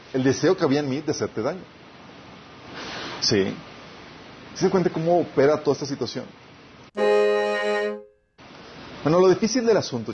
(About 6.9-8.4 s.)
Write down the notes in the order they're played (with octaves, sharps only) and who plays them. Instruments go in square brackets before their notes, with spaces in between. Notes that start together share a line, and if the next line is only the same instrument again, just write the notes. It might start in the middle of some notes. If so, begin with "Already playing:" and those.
[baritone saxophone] G#3 [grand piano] G#4 C5